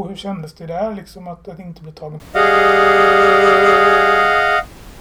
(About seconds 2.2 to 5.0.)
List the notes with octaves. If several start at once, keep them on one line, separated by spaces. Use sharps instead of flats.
G3 G#4 D#5 F5 F#5